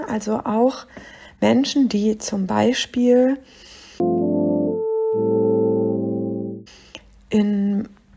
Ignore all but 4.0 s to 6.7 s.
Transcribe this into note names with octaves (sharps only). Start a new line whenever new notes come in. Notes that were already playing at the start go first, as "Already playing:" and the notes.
Already playing: G2 F3 A3 C4 F4
D4
A4
A2 G3 C4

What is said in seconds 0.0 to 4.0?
Also auch Menschen, die zum Beispiel